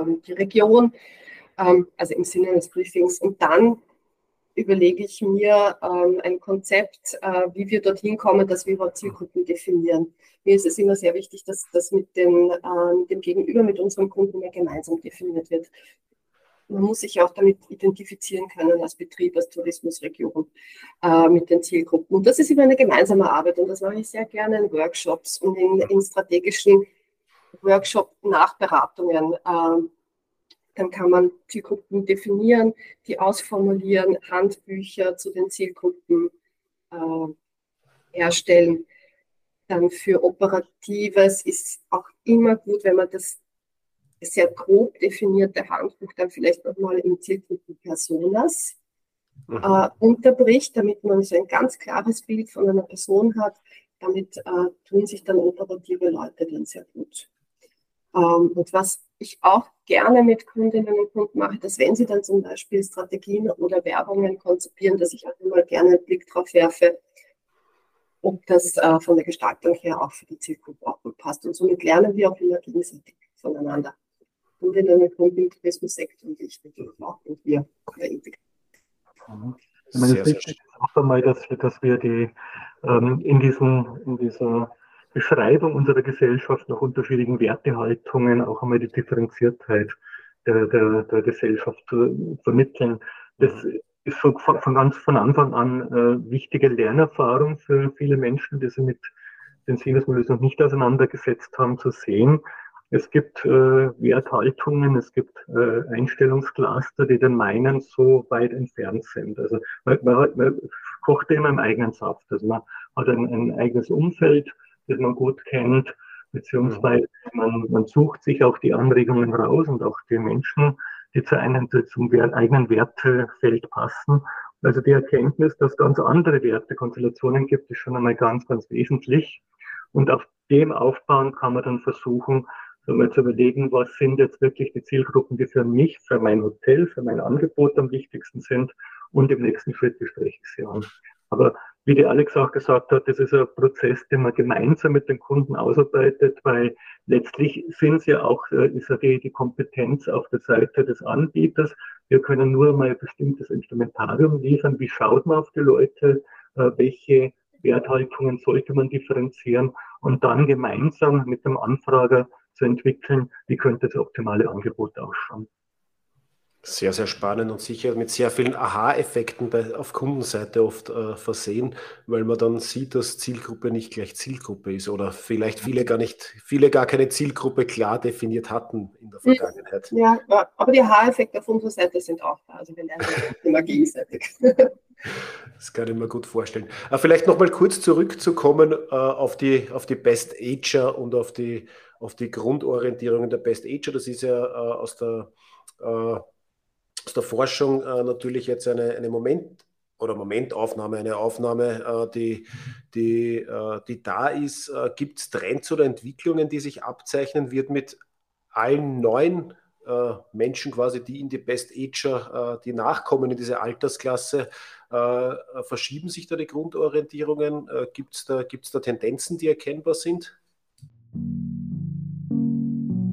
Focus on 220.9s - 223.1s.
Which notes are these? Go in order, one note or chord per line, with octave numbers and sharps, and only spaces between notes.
F2 D3 F#3 A#3
G2 D3 F3
D#2 D3 G3 A#3 C#4
A#2 F#3